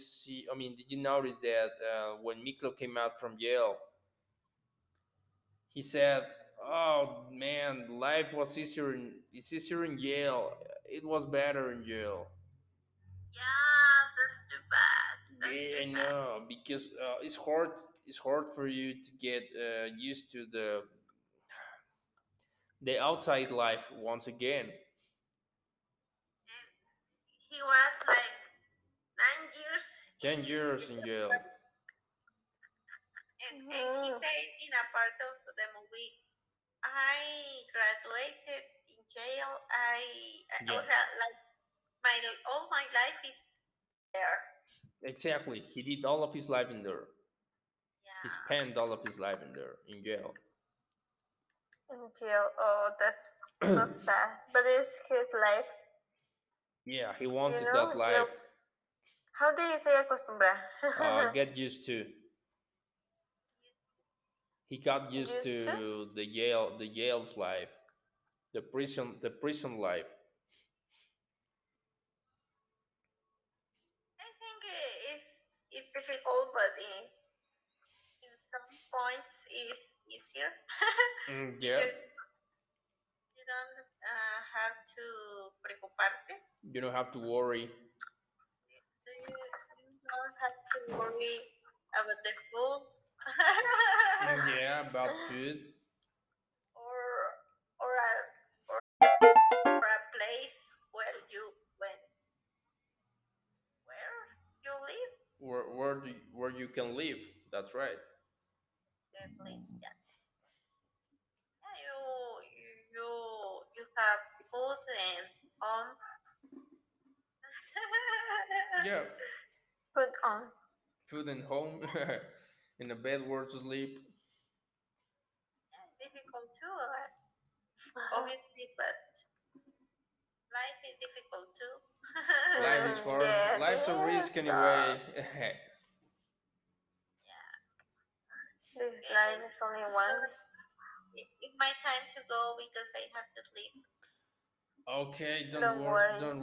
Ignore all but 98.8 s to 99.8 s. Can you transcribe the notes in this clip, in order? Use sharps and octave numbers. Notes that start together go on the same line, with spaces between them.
C#5 E5 F5 G5
A4 A#4 F5
A5
B4 F5
D4 F4 G4 C#5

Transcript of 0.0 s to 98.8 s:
see? I mean, did you notice that uh, when Miklo came out from jail, he said, "Oh man, life was easier in it's easier in jail. It was better in jail." Yeah, that's too bad. That's Yeah, I too know because uh, it's hard. It's hard for you to get uh, used to the the outside life once again. He was like nine years. Ten years in jail. And, and he Mhm. says in a part of the movie, I graduated in jail. I, I Yeah. was uh, like my all my life is there. Exactly. He did all of his life in there. He spent all of his life in there in jail. In jail. Oh, that's so sad. But it's his life. Yeah, he wanted know, that life. yeah. How do you say acostumbrar? Uh, get used to. He got used Used to to? the Yale, the Yale's life, the prison, the prison life. I think it's it's difficult, but some points is easier. Mm, yeah, you don't uh, have to preocuparte. you don't have to worry. You, you don't have to worry about the food. yeah, about food. or or a or